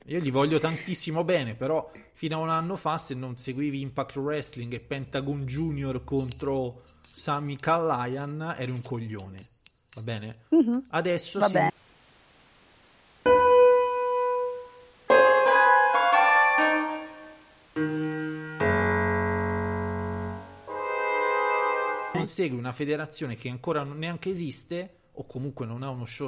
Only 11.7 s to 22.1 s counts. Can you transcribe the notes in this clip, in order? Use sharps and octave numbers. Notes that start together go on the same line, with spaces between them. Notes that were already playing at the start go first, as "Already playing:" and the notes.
B4
G#4 C5 C#5
B4 G#5 B5
B4 F5 C#6
D5 G5 A5 C#6
D#4 C#5
D#3
F#1
D#4 G4 G#4 B4 C5